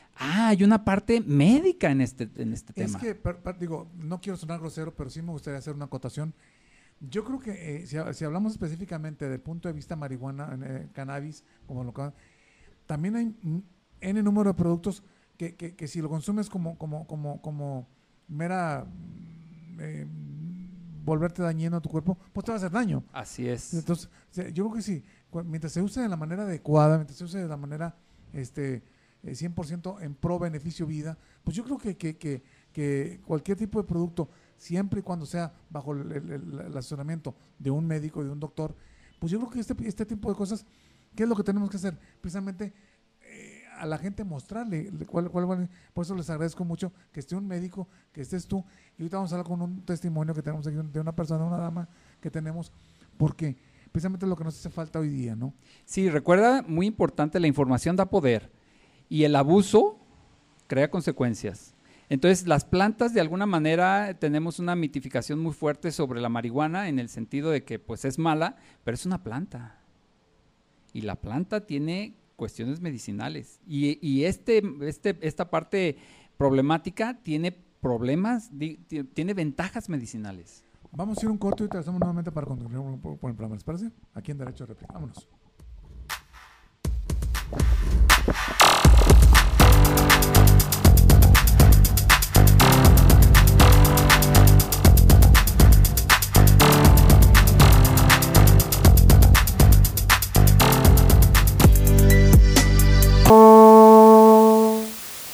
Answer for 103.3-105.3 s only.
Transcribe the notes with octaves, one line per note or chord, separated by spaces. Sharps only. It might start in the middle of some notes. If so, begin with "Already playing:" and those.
Already playing: A3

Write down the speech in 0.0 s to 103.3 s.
ah, hay una parte médica en este, en este tema. Es que, digo, no quiero sonar grosero, pero sí me gustaría hacer una acotación. Yo creo que eh, si, hablamos específicamente del punto de vista marihuana, eh, cannabis, como lo que también hay N número de productos que, que, si lo consumes como, como, como, como mera volverte dañino a tu cuerpo, pues te va a hacer daño. Así es. Entonces, yo creo que sí, mientras se use de la manera adecuada, mientras se use de la manera este 100% eh, en pro beneficio vida, pues yo creo que, que, que, cualquier tipo de producto, siempre y cuando sea bajo el, asesoramiento de un médico, de un doctor, pues yo creo que este, este tipo de cosas, ¿qué es lo que tenemos que hacer? Precisamente a la gente mostrarle cuál, cuál, por eso les agradezco mucho que esté un médico, que estés tú, y ahorita vamos a hablar con un testimonio que tenemos aquí de una persona, una dama que tenemos, porque precisamente lo que nos hace falta hoy día, ¿no? Sí, recuerda, muy importante, la información da poder y el abuso crea consecuencias. Entonces, las plantas de alguna manera tenemos una mitificación muy fuerte sobre la marihuana en el sentido de que pues es mala, pero es una planta. Y la planta tiene cuestiones medicinales. Y, y este, este, esta parte problemática tiene problemas, tiene ventajas medicinales. Vamos a ir un corto y trazamos nuevamente para continuar con el programa. ¿Les parece? Aquí en Derecho de Réplica. Vámonos.